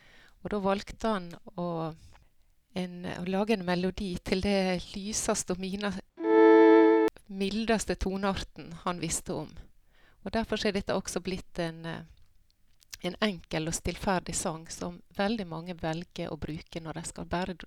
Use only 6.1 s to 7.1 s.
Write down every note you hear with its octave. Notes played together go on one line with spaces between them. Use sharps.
E4 A4